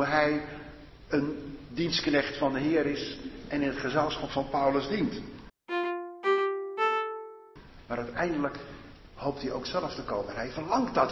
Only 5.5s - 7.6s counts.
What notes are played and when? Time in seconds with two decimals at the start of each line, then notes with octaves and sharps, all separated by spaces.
5.69 F4
6.23 G4
6.78 A4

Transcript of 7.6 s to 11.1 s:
Maar uiteindelijk hoopt hij ook zelf te komen. Hij verlangt dat